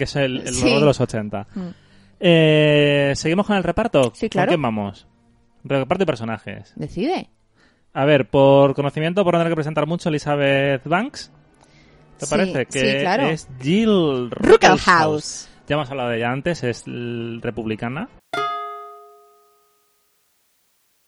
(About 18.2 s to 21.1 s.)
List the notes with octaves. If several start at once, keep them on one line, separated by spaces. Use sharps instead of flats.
G#4 F5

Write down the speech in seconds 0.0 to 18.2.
que es el, el Sí. de los 80. Mm. Eh, ¿Seguimos con el reparto? Sí, claro. ¿Con quién vamos? Reparto y personajes. Decide. A ver, por conocimiento, por no tener que presentar mucho, Elizabeth Banks. ¿Te Sí, parece? Que sí, claro. es Jill Ruckelshaus. Ya hemos hablado de ella antes, es republicana.